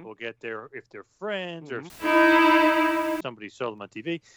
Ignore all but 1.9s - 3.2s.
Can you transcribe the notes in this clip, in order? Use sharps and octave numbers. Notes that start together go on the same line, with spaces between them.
D#4 E4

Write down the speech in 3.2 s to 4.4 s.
somebody saw them on TV.